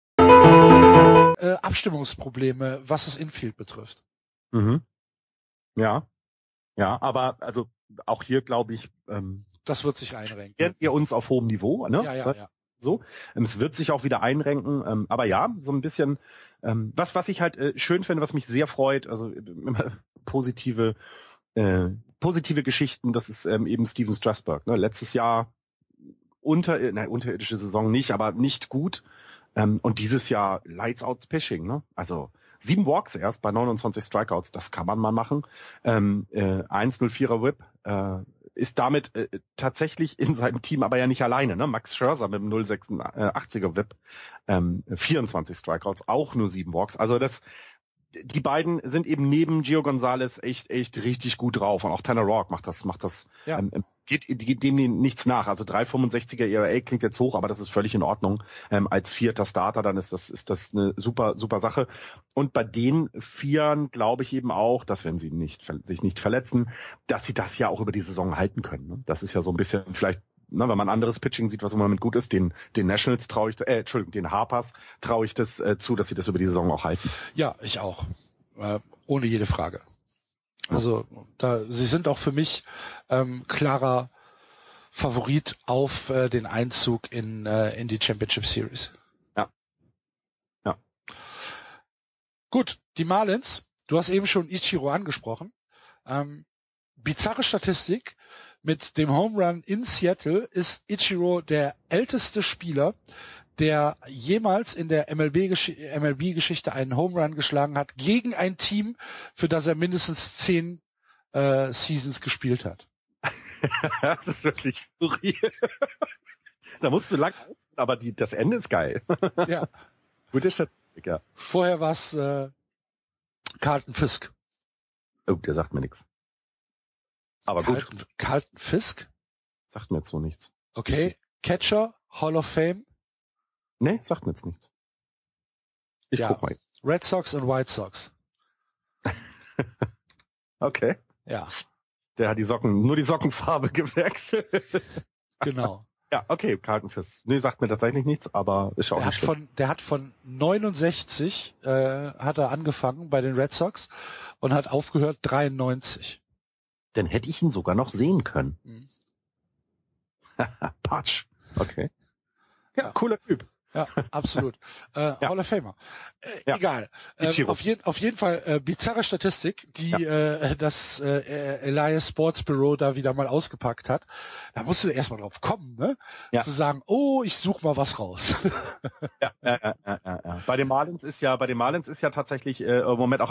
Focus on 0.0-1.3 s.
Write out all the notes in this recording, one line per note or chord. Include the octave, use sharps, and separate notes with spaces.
F2 A4
B4
E3 A4
B4
A4
F2 B4
A4
E3 B4
A4
B4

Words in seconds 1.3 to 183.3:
äh, Abstimmungsprobleme, was das Infield betrifft. Mhm. Ja, ja, aber also auch hier glaube ich, ähm, das wird sich einrenken. Ihr uns auf hohem Niveau, ne? Ja, ja, ja. So, ähm, es wird sich auch wieder einrenken, ähm, aber ja, so ein bisschen. Ähm, was, was ich halt äh, schön finde, was mich sehr freut, also immer positive, äh, positive Geschichten. Das ist ähm, eben Steven Strasberg. Ne? Letztes Jahr unter, nein, unterirdische Saison nicht, aber nicht gut. Ähm, und dieses Jahr Lights Out Pitching, ne? Also sieben Walks erst bei 29 Strikeouts, das kann man mal machen. Ähm, äh, 1-0-4er Whip äh, ist damit äh, tatsächlich in seinem Team aber ja nicht alleine. Ne? Max Scherzer mit dem 0,86er Whip, ähm, 24 Strikeouts, auch nur sieben Walks. Also das die beiden sind eben neben Gio Gonzalez echt echt richtig gut drauf und auch Tanner Rock macht das macht das ja. ähm, geht, geht dem nichts nach. Also 3,65er ERA klingt jetzt hoch, aber das ist völlig in Ordnung. Ähm, als vierter Starter, dann ist das, ist das eine super, super Sache. Und bei den Vieren glaube ich eben auch, dass wenn sie nicht, sich nicht verletzen, dass sie das ja auch über die Saison halten können. Ne? Das ist ja so ein bisschen vielleicht na, wenn man anderes Pitching sieht, was im Moment gut ist, den, den Nationals traue ich, äh, Entschuldigung, den Harpers traue ich das äh, zu, dass sie das über die Saison auch halten. Ja, ich auch. Äh, ohne jede Frage. Also da, sie sind auch für mich ähm, klarer Favorit auf äh, den Einzug in, äh, in die Championship Series. Ja. Ja. Gut, die Marlins, du hast eben schon Ichiro angesprochen. Ähm, bizarre Statistik, mit dem Home Run in Seattle ist Ichiro der älteste Spieler, der jemals in der MLB-Geschichte einen Home Run geschlagen hat gegen ein Team, für das er mindestens zehn äh, Seasons gespielt hat. das ist wirklich skurril. da musst du lang, aber die, das Ende ist geil. ja. Gute Statistik, ja. Vorher war es äh, Carlton Fisk. Oh, der sagt mir nichts. Aber gut. Carlton, Carlton Fisk? Sagt mir jetzt so nichts. Okay. Catcher, Hall of Fame? Nee, sagt mir jetzt nichts. Ich ja, guck mal. Red Sox und White Sox. okay. Ja. Der hat die Socken, nur die Sockenfarbe gewechselt. genau. Ja, okay, Kartenfest. Nee, sagt mir tatsächlich nichts, aber ist auch der nicht hat von, Der hat von 69 äh, hat er angefangen bei den Red Sox und hat aufgehört 93. Dann hätte ich ihn sogar noch sehen können. Mhm. Patsch. Okay. Ja, ja, cooler Typ. Ja, absolut. äh, ja. Hall of Famer. Äh, ja. Egal. Ähm, auf, je, auf jeden Fall äh, bizarre Statistik, die ja. äh, das äh, Elias Sports Bureau da wieder mal ausgepackt hat. Da musst du erstmal drauf kommen, ne? Ja. Zu sagen, oh, ich such mal was raus. ja, ja, ja, ja, ja. Bei den Marlins ist ja, bei den Marlins ist ja tatsächlich äh, im Moment auch